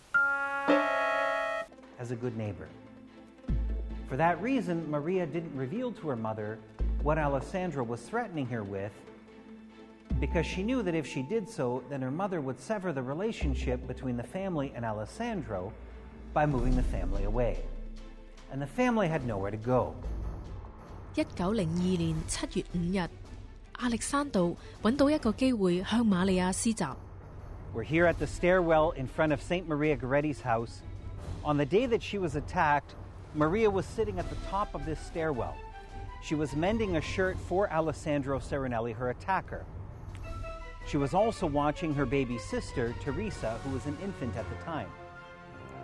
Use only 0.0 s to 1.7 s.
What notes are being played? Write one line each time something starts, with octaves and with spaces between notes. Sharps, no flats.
C#4 F6
D4 C5 C#5 D#5 E5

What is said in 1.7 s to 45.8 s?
as a good neighbor. For that reason, Maria didn't reveal to her mother what Alessandro was threatening her with, because she knew that if she did so, then her mother would sever the relationship between the family and Alessandro by moving the family away. And the family had nowhere to go. 一九零二年七月五日，亚历山道揾到一个机会向玛利亚施袭。We're here at the stairwell in front of St. Maria Goretti's house. On the day that she was attacked, Maria was sitting at the top of this stairwell. She was mending a shirt for Alessandro Serenelli, her attacker. She was also watching her baby sister, Teresa, who was an infant at the time.